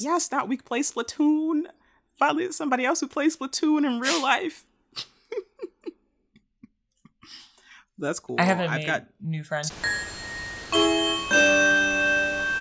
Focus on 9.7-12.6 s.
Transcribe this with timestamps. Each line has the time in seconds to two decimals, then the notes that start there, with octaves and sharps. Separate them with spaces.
9.84 G#6 A#6
10.72 E4 G#4 C#6 G7
11.31 G3 D4 G6 E7